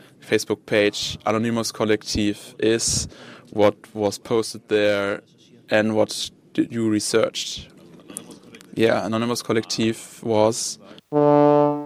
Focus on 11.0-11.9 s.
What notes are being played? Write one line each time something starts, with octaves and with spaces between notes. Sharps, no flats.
D3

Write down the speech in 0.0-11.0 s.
Facebook page Anonymous Collective is, what was posted there, and what did you researched yeah, Anonymous Collective was,